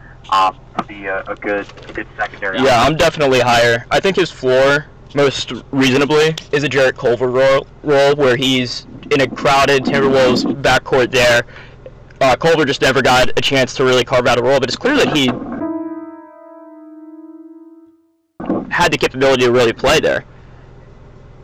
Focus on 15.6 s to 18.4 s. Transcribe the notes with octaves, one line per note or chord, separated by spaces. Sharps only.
D#4 E4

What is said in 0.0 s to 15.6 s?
um, to be a, a good a good secondary. Yeah, I'm definitely higher. I think his floor, most reasonably, is a Jarrett Culver role, role where he's in a crowded Timberwolves backcourt there. Uh, Culver just never got a chance to really carve out a role, but it's clear that he